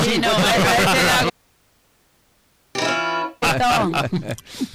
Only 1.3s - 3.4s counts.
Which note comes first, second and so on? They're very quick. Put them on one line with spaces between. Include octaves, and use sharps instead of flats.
G4 E3 E4 F4 C#4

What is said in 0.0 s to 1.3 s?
Sí, no, a ese le